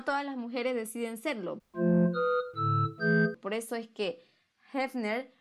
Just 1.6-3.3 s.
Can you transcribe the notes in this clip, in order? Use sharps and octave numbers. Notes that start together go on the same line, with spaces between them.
F3 A3 F4 C5
B4 D#6 F6
A2 D3 E6
E3 A3 G#4 G6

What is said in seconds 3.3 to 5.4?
por eso es que Hefner